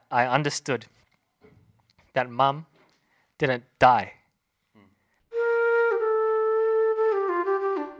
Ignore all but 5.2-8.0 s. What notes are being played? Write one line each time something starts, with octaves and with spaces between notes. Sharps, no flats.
A#4
G4
A4
A4
G4
F4
G4
G4
D4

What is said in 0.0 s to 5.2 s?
I understood that mum didn't die.